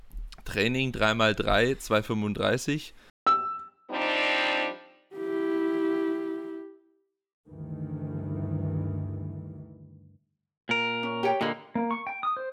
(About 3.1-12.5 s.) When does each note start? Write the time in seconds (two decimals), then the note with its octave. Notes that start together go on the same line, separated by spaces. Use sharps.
3.27 E6
3.91 F3 G3 C4 D4 D#4
5.16 E4 G4
7.46 D2 G2 D#3 E3
10.69 A#2 A#4
11.03 C#4
11.23 G4 C#5 G5
11.41 A#2 D3 A#3 D#5 B5
11.75 A#3
11.91 C#6
12.07 G5
12.23 D#6
12.37 C5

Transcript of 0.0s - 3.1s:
Training 3x3, 2,35.